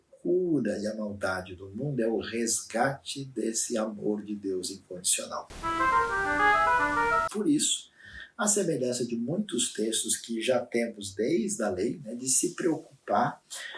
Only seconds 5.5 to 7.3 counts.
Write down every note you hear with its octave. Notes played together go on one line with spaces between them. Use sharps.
E4
C5
A#4
G4
D4
G#4
E5
B4
D4
A#4
E5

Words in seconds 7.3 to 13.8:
Por isso, a semelhança de muitos textos que já temos desde a lei, né, de se preocupar